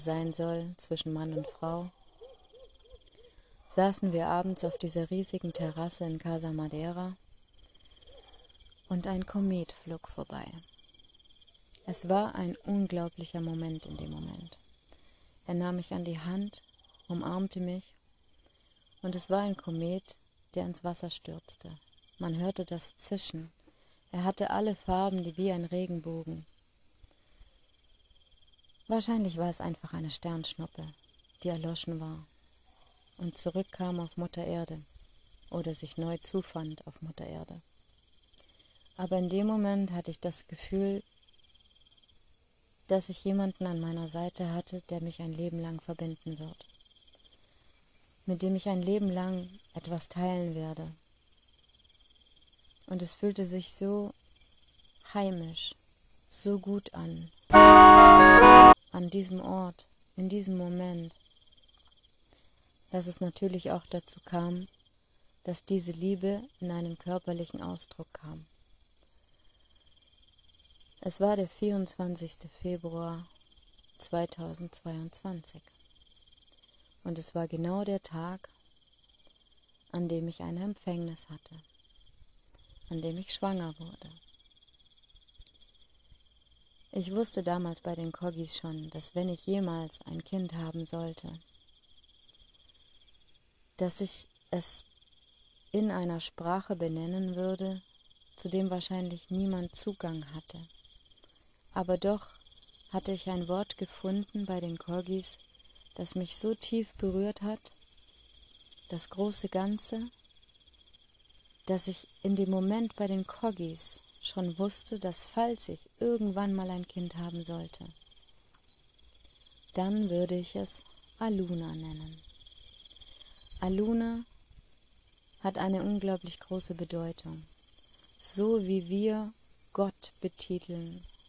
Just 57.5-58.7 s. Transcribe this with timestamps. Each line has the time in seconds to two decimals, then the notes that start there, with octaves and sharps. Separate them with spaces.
57.53 G#3 D#4 F#4 F#5
57.75 F#5
57.97 F5
58.19 C#5
58.36 A#4
58.41 G#3 B3 D#4 F#4 B4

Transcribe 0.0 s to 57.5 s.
sein soll, zwischen Mann und Frau, saßen wir abends auf dieser riesigen Terrasse in Casa Madeira und ein Komet flog vorbei. Es war ein unglaublicher Moment in dem Moment. Er nahm mich an die Hand, umarmte mich, und es war ein Komet, der ins Wasser stürzte. Man hörte das Zischen. Er hatte alle Farben, die wie ein Regenbogen. Wahrscheinlich war es einfach eine Sternschnuppe, die erloschen war und zurückkam auf Mutter Erde oder sich neu zufand auf Mutter Erde. Aber in dem Moment hatte ich das Gefühl, dass ich jemanden an meiner Seite hatte, der mich ein Leben lang verbinden wird, mit dem ich ein Leben lang etwas teilen werde. Und es fühlte sich so heimisch, so gut an,